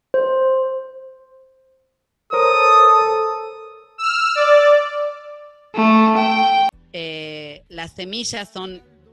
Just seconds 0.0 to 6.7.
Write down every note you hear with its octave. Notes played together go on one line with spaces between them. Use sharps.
C5
A4 A#4 C5 C#5 D#6
E6 F6
D5
A3
G5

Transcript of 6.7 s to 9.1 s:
Eh, las semillas son,